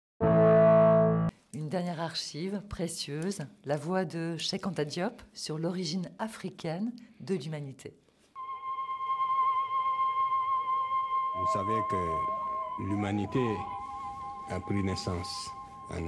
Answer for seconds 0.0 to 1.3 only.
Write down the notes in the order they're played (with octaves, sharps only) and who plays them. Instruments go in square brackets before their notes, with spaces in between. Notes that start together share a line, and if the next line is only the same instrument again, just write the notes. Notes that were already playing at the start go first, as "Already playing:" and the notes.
[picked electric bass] A1 A2 E3 [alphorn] A3